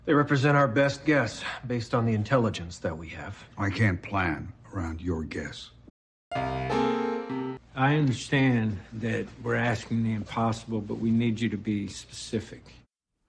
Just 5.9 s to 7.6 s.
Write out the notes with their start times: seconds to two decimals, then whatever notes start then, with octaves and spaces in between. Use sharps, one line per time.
6.31 C2 F5
6.70 A#3 C4 G#4 A4
7.30 C3